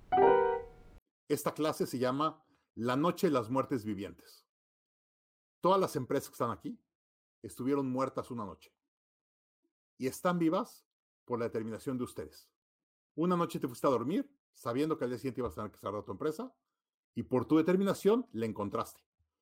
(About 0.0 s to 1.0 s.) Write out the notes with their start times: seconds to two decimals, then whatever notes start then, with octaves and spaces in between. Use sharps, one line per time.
0.12 F#5
0.17 G4
0.22 A#4
0.27 B4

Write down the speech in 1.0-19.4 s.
esta clase se llama La Noche de las Muertes Vivientes. Todas las empresas que están aquí estuvieron muertas una noche y están vivas por la determinación de ustedes. Una noche te fuiste a dormir sabiendo que al día siguiente ibas a tener que cerrar tu empresa y por tu determinación le encontraste.